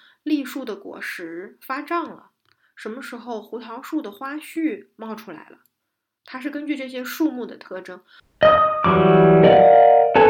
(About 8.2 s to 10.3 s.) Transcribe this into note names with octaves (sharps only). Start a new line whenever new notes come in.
D#5 D#6
D#6
E3 F#3 G3 D6
A#4 D5 D#5 F5 F#5
A4 B4 C#5 G#5